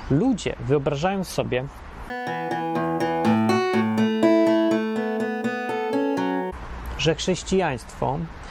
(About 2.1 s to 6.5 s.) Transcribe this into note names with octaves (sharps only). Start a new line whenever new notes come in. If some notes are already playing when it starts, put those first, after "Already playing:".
Already playing: B3
E3
E3
E2
E3
A2
F#4
A2
A3
E4
A3
A3
B3
B3
B3
A4
C#4
F#3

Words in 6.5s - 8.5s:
że chrześcijaństwo,